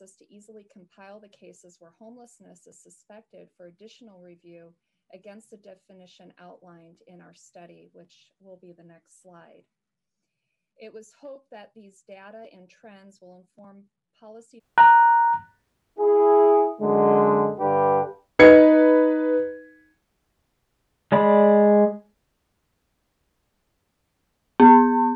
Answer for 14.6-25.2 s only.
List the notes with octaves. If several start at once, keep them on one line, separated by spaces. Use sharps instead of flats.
A#5 F#6
E4 G#4
F#2 D3 G#3
G2 D3 D4 G4 B4
D#4 B4 G#6 C#7
G#3 D5 B5
B3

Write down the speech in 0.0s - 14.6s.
us to easily compile the cases where homelessness is suspected for additional review against the definition outlined in our study, which will be the next slide. It was hoped that these data and trends will inform policy